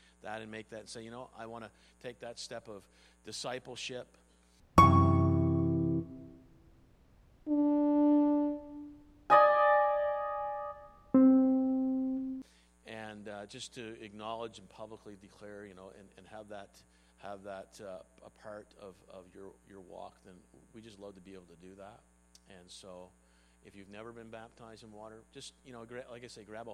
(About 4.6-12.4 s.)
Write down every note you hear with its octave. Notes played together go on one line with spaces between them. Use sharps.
F#2 C3 E3 C#6
D4
D5 D#5 G#5
C4